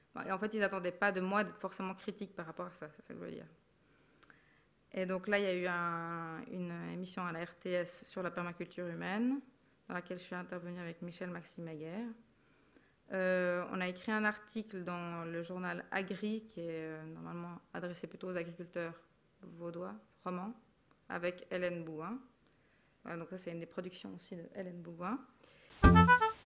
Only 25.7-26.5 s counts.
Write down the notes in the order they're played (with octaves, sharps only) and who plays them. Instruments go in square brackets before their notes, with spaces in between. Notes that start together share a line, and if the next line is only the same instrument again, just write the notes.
[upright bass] F2 [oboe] G4
[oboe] A4
B4
A4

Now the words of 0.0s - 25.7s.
Et en fait, ils n'attendaient pas de moi d'être forcément critique par rapport à ça, c'est ça que je veux dire. Et donc là, il y a eu une émission à la RTS sur la permaculture humaine, dans laquelle je suis intervenue avec Michel Maxime Aguerre. Euh, on a écrit un article dans le journal Agri, qui est euh, normalement adressé plutôt aux agriculteurs vaudois, romans, avec Hélène Bouin. donc ça, c'est une des productions aussi de Hélène Bouin.